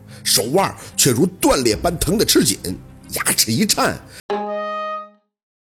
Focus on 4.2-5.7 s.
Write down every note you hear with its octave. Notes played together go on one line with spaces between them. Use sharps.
G#3
D#5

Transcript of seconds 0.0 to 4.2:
手腕却如断裂般疼得吃紧，牙齿一颤，